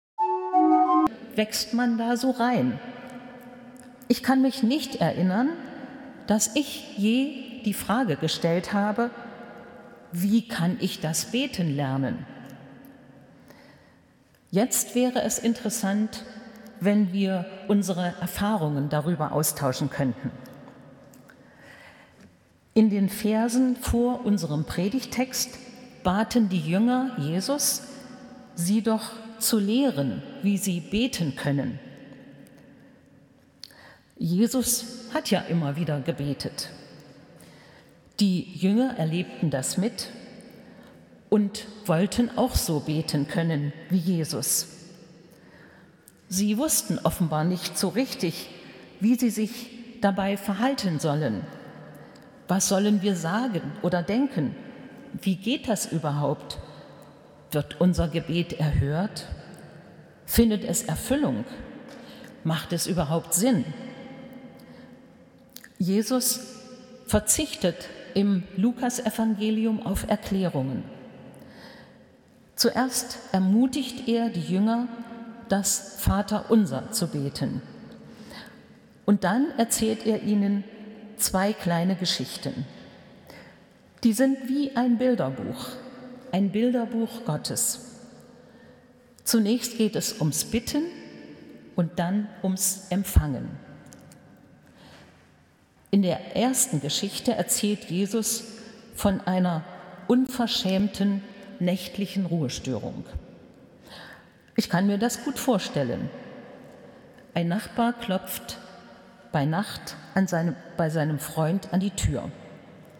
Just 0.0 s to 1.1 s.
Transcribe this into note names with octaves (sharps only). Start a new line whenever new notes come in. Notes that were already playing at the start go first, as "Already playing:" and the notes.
F#4 A5
D#4 F#5
F#5
D#4 C6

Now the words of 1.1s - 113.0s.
wächst man da so rein. Ich kann mich nicht erinnern, dass ich je die Frage gestellt habe, wie kann ich das Beten lernen? Jetzt wäre es interessant, wenn wir unsere Erfahrungen darüber austauschen könnten. In den Versen vor unserem Predigtext baten die Jünger Jesus, sie doch zu lehren, wie sie beten können. Jesus hat ja immer wieder gebetet. Die Jünger erlebten das mit und wollten auch so beten können wie Jesus. Sie wussten offenbar nicht so richtig, wie sie sich dabei verhalten sollen. Was sollen wir sagen oder denken? Wie geht das überhaupt? Wird unser Gebet erhört? Findet es Erfüllung? Macht es überhaupt Sinn? Jesus verzichtet im Lukasevangelium auf Erklärungen. Zuerst ermutigt er die Jünger, das Vaterunser zu beten. Und dann erzählt er ihnen zwei kleine Geschichten. Die sind wie ein Bilderbuch, ein Bilderbuch Gottes. Zunächst geht es ums Bitten und dann ums Empfangen. In der ersten Geschichte erzählt Jesus von einer unverschämten nächtlichen Ruhestörung. Ich kann mir das gut vorstellen. Ein Nachbar klopft bei Nacht an seinem, bei seinem Freund an die Tür.